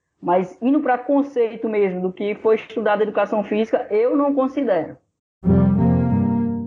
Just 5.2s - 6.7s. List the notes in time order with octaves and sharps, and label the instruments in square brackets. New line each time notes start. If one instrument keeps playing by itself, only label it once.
[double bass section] F2 C3 G3
F2 C3 A#3
G2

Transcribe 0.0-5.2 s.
Mas indo para conceito mesmo do que foi estudado educação física, eu não considero.